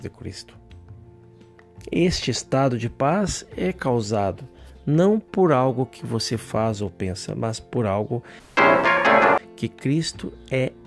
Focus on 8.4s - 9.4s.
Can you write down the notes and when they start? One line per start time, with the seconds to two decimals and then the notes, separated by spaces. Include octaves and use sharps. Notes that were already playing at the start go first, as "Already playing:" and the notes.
8.57 A#1 C3 G#3 C#4 E4 C5
8.84 F3 A#3 F4 A#4 C#5
9.05 A#2 C#3 A3 C4 G#4
9.22 F#2 A#2 C#3 F#3 D4 F4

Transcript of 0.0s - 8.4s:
de Cristo. Este estado de paz é causado não por algo que você faz ou pensa, mas por algo